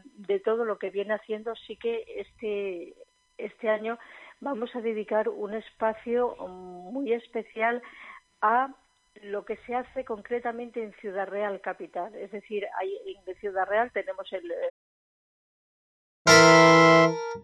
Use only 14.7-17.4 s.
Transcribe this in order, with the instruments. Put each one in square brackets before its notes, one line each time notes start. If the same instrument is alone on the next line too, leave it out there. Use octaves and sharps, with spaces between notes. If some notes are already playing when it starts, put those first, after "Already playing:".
[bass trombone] E3 [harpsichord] A#4 A5 B5 [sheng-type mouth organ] E5 C6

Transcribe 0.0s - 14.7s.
de, todo lo que viene haciendo, sí que este, este año vamos a dedicar un espacio muy especial a lo que se hace concretamente en Ciudad Real Capital. Es decir, en Ciudad Real tenemos el,